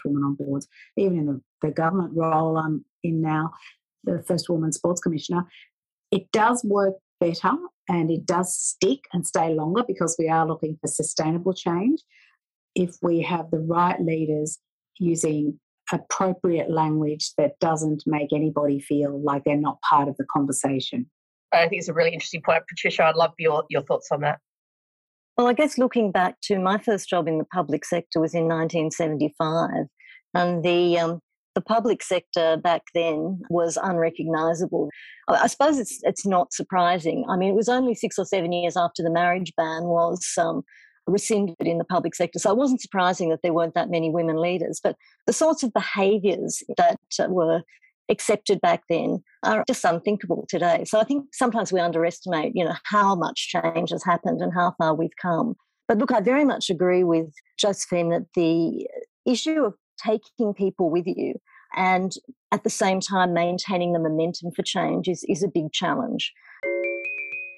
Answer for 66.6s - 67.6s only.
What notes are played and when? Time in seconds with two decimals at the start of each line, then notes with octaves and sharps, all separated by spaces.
66.63 F4 G#4 C#5 C7
66.84 D7
67.05 D#7
67.18 D7
67.32 D#7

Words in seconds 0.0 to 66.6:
woman on boards. Even in the, the government role I'm in now, the first woman sports commissioner, it does work better and it does stick and stay longer because we are looking for sustainable change if we have the right leaders using appropriate language that doesn't make anybody feel like they're not part of the conversation. I think it's a really interesting point. Patricia, I'd love your, your thoughts on that. Well, I guess looking back to my first job in the public sector was in 1975, and the um, the public sector back then was unrecognisable. I suppose it's it's not surprising. I mean, it was only six or seven years after the marriage ban was um, rescinded in the public sector, so it wasn't surprising that there weren't that many women leaders. But the sorts of behaviours that uh, were accepted back then are just unthinkable today. So I think sometimes we underestimate, you know, how much change has happened and how far we've come. But look, I very much agree with Josephine that the issue of taking people with you and at the same time maintaining the momentum for change is, is a big challenge.